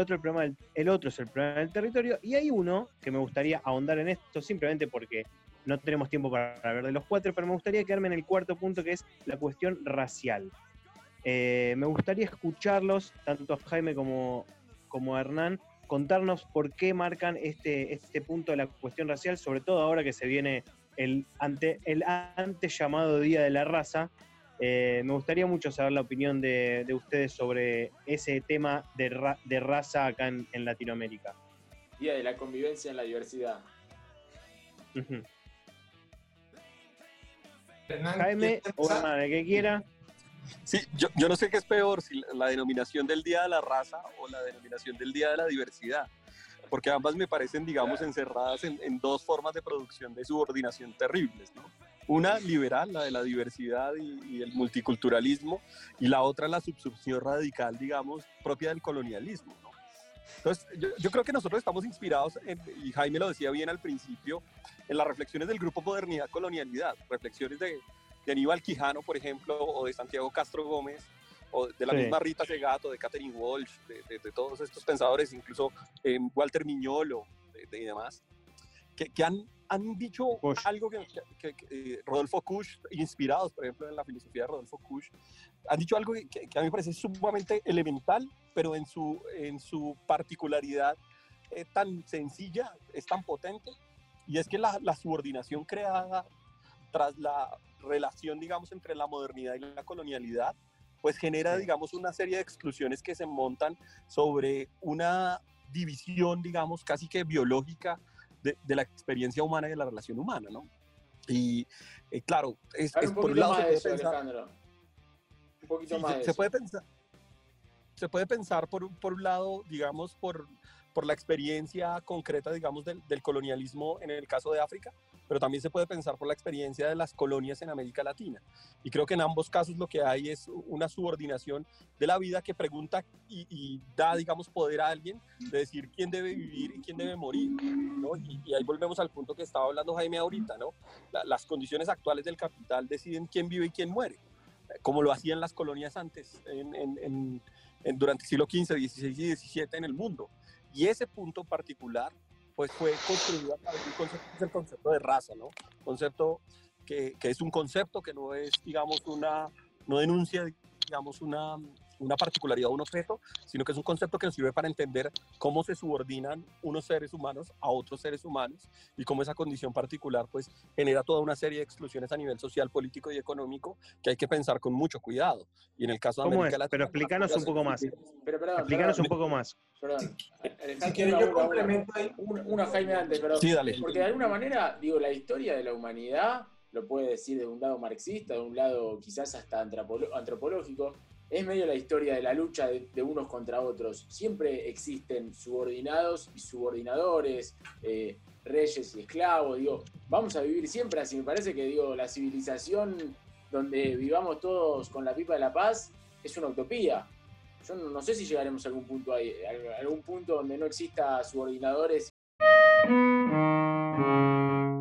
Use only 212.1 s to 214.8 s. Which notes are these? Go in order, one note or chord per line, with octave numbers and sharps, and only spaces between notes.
D#5
B3
D#3
C#3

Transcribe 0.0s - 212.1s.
otro, el, problema el otro es el problema del territorio. Y hay uno que me gustaría ahondar en esto simplemente porque no tenemos tiempo para hablar de los cuatro, pero me gustaría quedarme en el cuarto punto que es la cuestión racial. Eh, me gustaría escucharlos, tanto a Jaime como, como a Hernán, contarnos por qué marcan este, este punto de la cuestión racial, sobre todo ahora que se viene el, ante, el antes llamado Día de la Raza. Eh, me gustaría mucho saber la opinión de, de ustedes sobre ese tema de, ra- de raza acá en, en Latinoamérica. Día de la convivencia en la diversidad. Hernán, Jaime ¿quieres o? Hernán, el que quiera. Sí, yo, yo no sé qué es peor, si la- la denominación del Día de la Raza o la denominación del Día de la Diversidad, porque ambas me parecen, digamos, encerradas en, en dos formas de producción de subordinación terribles, ¿no? Una liberal, la de la diversidad y, y el multiculturalismo, y la otra la subsunción radical, digamos, propia del colonialismo, ¿no? Entonces, yo, yo creo que nosotros estamos inspirados, en- y Jaime lo decía bien al principio, en las reflexiones del grupo Modernidad Colonialidad, reflexiones de, de Aníbal Quijano, por ejemplo, o de Santiago Castro Gómez, o de la Sí. misma Rita Segato, de Catherine Walsh, de, de- de todos estos pensadores, incluso eh, Walter Miñolo y demás, que, que han, han dicho algo que, que- que, eh, Rodolfo Kusch, inspirados, por ejemplo, en la filosofía de Rodolfo Kusch, han dicho algo que a mí me parece sumamente elemental, pero en su, en su particularidad eh, tan sencilla, es tan potente, y es que la, la subordinación creada tras la relación, digamos, entre la modernidad y la colonialidad, pues genera, digamos, una serie de exclusiones que se montan sobre una división, digamos, casi que biológica de, de la experiencia humana y de la relación humana, ¿no? Y eh, claro, es, es un por un lado más se de puede eso, pensar, Alejandro. Un poquito Sí, más se, de se eso. puede pensar se puede pensar por, por un lado, digamos, por, por la experiencia concreta, digamos, del, colonialismo en el caso de África, pero también se puede pensar por la experiencia de las colonias en América Latina. Y creo que en ambos casos lo que hay es una subordinación de la vida que pregunta y, da, digamos, poder a alguien de decir quién debe vivir y quién debe morir. Y, ahí volvemos al punto que estaba hablando Jaime ahorita, ¿no? La- las condiciones actuales del capital deciden quién vive y quién muere como lo hacían las colonias antes, en- durante el siglo XV, XVI y XVII en el mundo. Y ese punto particular, pues fue construido a través de un concepto, el concepto de raza, ¿no? Concepto que es un concepto que no es, digamos, una, no denuncia, digamos, una, una particularidad de un objeto, sino que es un concepto que nos sirve para entender cómo se subordinan unos seres humanos a otros seres humanos y cómo esa condición particular pues genera toda una serie de exclusiones a nivel social, político y económico que hay que pensar con mucho cuidado. Y en el caso de ¿Cómo América es? Latina, Pero explícanos un poco más. Pero, perdón, Explícanos un poco más. Si yo complemento. Una, una, Jaime antes, pero. Sí, dale. Porque de alguna manera, digo, la historia de la humanidad, lo puede decir de un lado marxista, de un lado quizás hasta antropológico, es medio la historia de la lucha de, unos contra otros. Siempre existen subordinados y subordinadores, eh, reyes y esclavos. Digo, vamos a vivir siempre así. Me parece que digo, la civilización donde vivamos todos con la pipa de la paz, es una utopía. Yo no, sé si llegaremos a algún punto algún punto donde no exista subordinadores